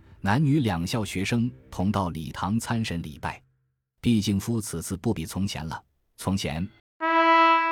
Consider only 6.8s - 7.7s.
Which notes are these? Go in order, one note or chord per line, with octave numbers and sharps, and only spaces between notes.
E4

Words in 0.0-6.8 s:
男女两校学生同到礼堂参审礼拜。毕竟夫此次不比从前了。从前